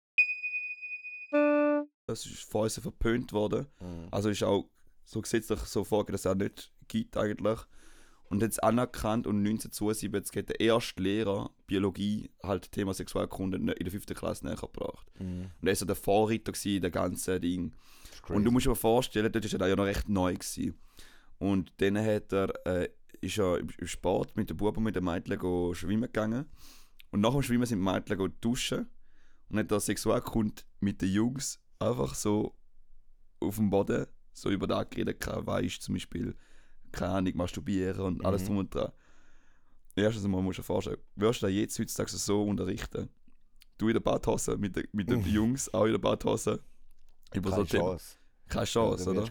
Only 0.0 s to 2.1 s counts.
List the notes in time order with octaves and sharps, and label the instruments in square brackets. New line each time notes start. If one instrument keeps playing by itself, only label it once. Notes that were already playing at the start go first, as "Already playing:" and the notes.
[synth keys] D#7
[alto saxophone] D4